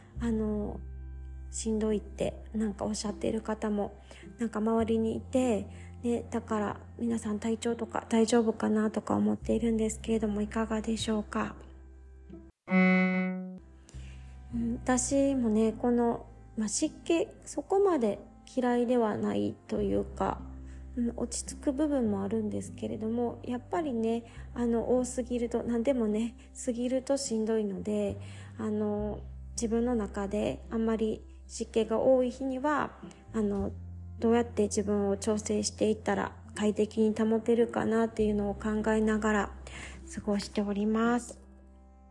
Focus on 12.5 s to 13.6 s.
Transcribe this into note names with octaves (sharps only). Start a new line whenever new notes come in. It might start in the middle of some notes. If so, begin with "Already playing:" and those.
F#3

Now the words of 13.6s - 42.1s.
私もねこの、まあ、湿気そこまで嫌いではないというか、うん、落ち着く部分もあるんですけれどもやっぱりねあの多すぎると何でもね過ぎるとしんどいのであの自分の中であんまり湿気が多い日にはあのどうやって自分を調整していったら快適に保てるかなっていうのを考えながら過ごしております。